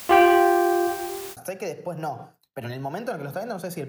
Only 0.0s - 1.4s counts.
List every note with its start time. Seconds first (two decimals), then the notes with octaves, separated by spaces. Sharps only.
0.09 F4 G4 G5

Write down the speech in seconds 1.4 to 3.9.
sé que después no. Pero en el momento en el que lo estaba viendo, no sé si el